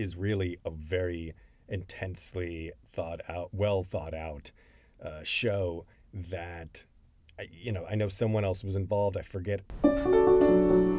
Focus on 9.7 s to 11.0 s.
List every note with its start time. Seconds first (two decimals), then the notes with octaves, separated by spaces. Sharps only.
9.84 C#4 D5
10.05 F#4
10.13 A4
10.27 F#4
10.41 D4
10.48 F#3
10.70 F#3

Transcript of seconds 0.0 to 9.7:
is really a very intensely thought out, well thought out uh, show that you know, I know someone else was involved. I forget